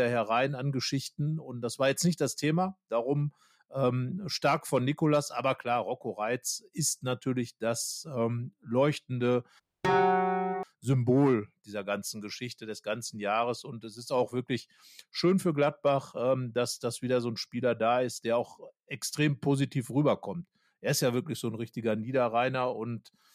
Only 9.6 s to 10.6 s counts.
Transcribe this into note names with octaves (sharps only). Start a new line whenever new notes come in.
F#3 G4 F#5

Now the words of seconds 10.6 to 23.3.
Symbol dieser ganzen Geschichte des ganzen Jahres und es ist auch wirklich schön für Gladbach, ähm, dass dass wieder so ein Spieler da ist, der auch extrem positiv rüberkommt. Er ist ja wirklich so ein richtiger Niederrheiner und